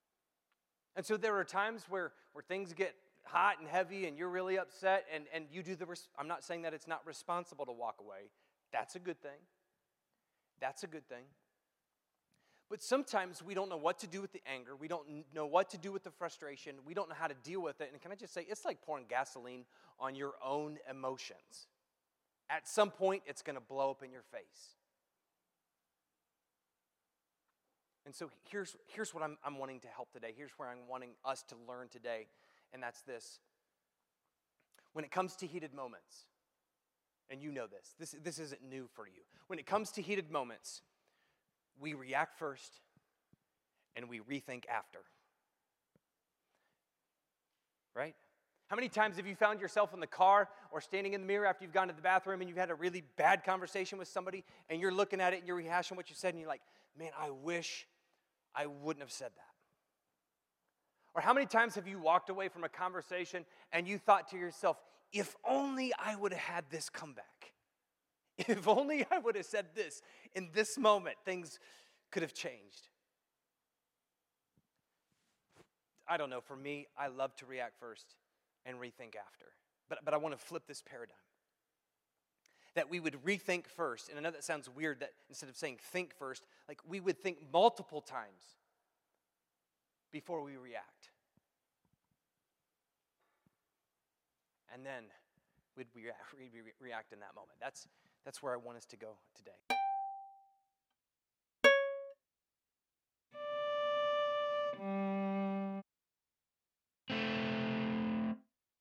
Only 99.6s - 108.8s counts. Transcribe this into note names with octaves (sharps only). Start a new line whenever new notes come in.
G5
C#5
D5
G3
A3 C4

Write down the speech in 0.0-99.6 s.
And so there are times where, where things get hot and heavy and you're really upset and, and you do the, res- I'm not saying that it's not responsible to walk away. That's a good thing. That's a good thing. But sometimes we don't know what to do with the anger. We don't know what to do with the frustration. We don't know how to deal with it. And can I just say, it's like pouring gasoline on your own emotions. At some point, it's going to blow up in your face. And so here's, here's what I'm, I'm wanting to help today. Here's where I'm wanting us to learn today and that's this. When it comes to heated moments, and you know this, this, this isn't new for you. When it comes to heated moments, we react first and we rethink after. Right? How many times have you found yourself in the car or standing in the mirror after you've gone to the bathroom and you've had a really bad conversation with somebody and you're looking at it and you're rehashing what you said and you're like, man, I wish I wouldn't have said that? Or how many times have you walked away from a conversation and you thought to yourself, if only I would have had this comeback? If only I would have said this in this moment, things could have changed. I don't know. For me, I love to react first and rethink after. But, but I want to flip this paradigm. That we would rethink first. And I know that sounds weird that instead of saying think first, like we would think multiple times before we react. And then we'd react in that moment. That's, that's where I want us to go today.